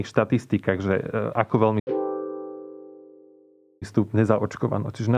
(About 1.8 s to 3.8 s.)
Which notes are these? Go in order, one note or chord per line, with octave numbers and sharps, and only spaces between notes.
D#4 G4 A4 B4 C5